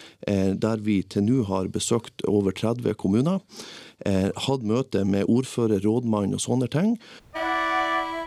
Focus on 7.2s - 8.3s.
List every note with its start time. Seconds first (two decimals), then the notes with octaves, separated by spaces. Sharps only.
7.36 E4 D5 F#5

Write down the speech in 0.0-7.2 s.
Der vi til nå har besøkt over 30 kommuner eh, hatt møte med ordfører, rådmann og sånne ting,